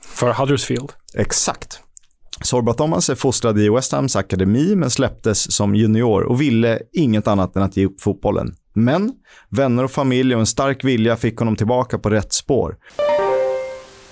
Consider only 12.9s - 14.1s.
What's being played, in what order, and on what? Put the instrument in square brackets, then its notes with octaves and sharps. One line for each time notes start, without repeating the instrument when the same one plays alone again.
[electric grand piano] D5
A#5
G4
C5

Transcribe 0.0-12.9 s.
För Huddersfield. Exakt. Sorba Thomas är fostrad i West Hams akademi men släpptes som junior och ville inget annat än att ge upp fotbollen. Men vänner och familj och en stark vilja fick honom tillbaka på rätt spår.